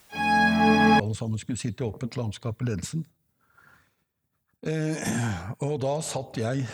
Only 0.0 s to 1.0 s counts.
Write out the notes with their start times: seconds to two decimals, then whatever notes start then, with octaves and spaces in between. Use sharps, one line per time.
0.14 F2 D3 A3 G#5
0.61 G#5